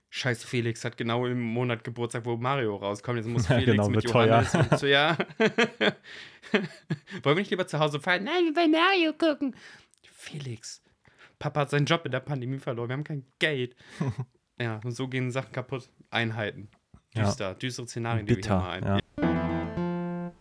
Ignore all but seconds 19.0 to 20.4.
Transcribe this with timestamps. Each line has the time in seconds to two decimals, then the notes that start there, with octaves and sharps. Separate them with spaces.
19.18 D4
19.22 F2 E3 B3 E4
19.36 E4
19.49 E4
19.63 A3
19.77 F3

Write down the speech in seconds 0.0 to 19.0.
Scheiß Felix hat genau im Monat Geburtstag, wo Mario rauskommt. Jetzt muss Ja, Felix genau, mit wird teuer. Johannes und so, ja. Wollen wir nicht lieber zu Hause feiern? Nein, wir wollen Mario gucken. Felix, Papa hat seinen Job in der Pandemie verloren. Wir haben kein Geld. ja, und so gehen Sachen kaputt. Einheiten. Ja. Düster, düstere Szenarien, die Bitter, wir hier malen.